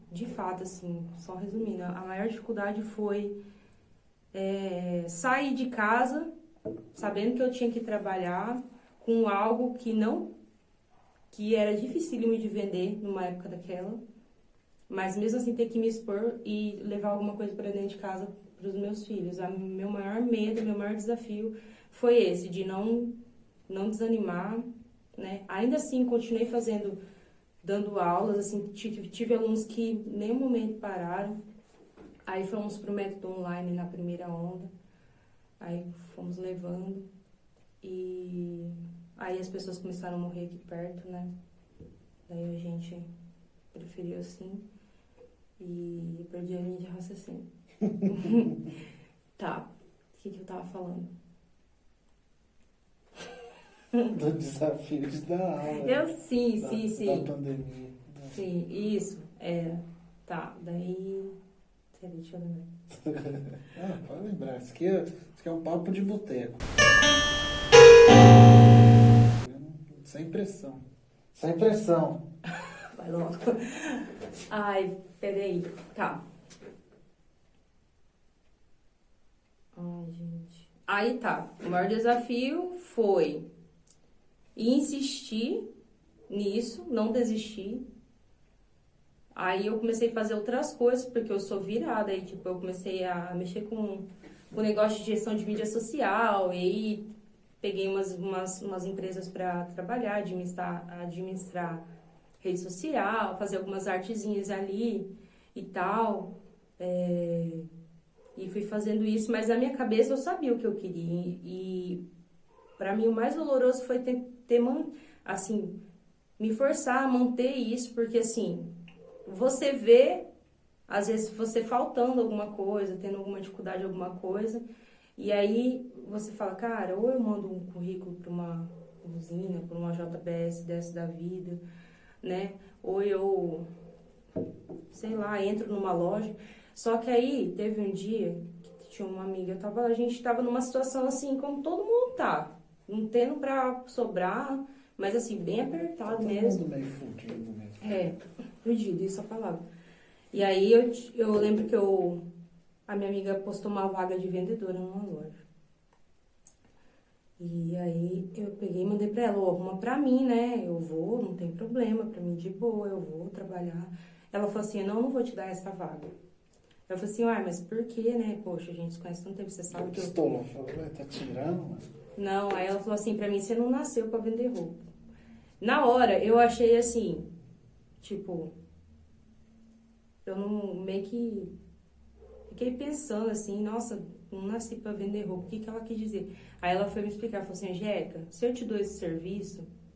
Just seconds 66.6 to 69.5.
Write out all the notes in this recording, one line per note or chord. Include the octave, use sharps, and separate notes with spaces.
C#5 D5
D4
G#4 A#4 B4 C#5 G#5
A#1 G#2 G4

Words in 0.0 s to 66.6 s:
de fato, assim, só resumindo, a maior dificuldade foi é, sair de casa sabendo que eu tinha que trabalhar com algo que não que era dificílimo de vender numa época daquela, mas mesmo assim ter que me expor e levar alguma coisa para dentro de casa para os meus filhos. O meu maior medo, meu maior desafio foi esse de não não desanimar, né? Ainda assim continuei fazendo dando aulas, assim, tive, tive alunos que nem um momento pararam. Aí fomos para o método online na primeira onda. Aí fomos levando. E aí as pessoas começaram a morrer aqui perto, né? Daí a gente preferiu assim. E perdi a linha de raciocínio. tá. O que, que eu tava falando? Do desafio de dar aula. Eu sim, da, sim, sim. Da pandemia. né? Sim, isso. É. Tá, daí. Peraí, deixa eu lembrar. ah, pode lembrar. Isso aqui é, isso aqui é um papo de boteco.